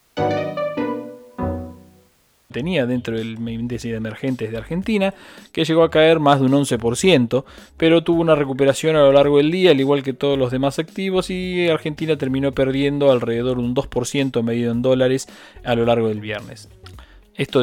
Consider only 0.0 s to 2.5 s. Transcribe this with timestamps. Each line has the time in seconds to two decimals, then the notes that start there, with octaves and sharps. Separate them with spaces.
0.17 G#2 D#3 F#3 B3 D4 F#5
0.31 D5
0.37 D#5
0.57 D5
0.77 B2 A#3 D4 B4
1.38 F2 D#3 F#3 B3